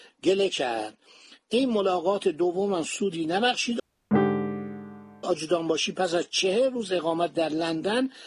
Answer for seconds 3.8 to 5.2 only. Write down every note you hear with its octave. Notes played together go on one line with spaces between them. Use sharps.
G#2 D3 G4